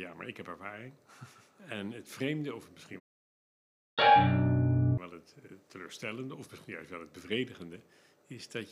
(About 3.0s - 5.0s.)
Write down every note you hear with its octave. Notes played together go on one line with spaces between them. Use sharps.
A#4 C#5 D5 E5 G5 G#5
B1 F#2 D4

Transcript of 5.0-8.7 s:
wel het eh, teleurstellende, of misschien juist wel het bevredigende, is dat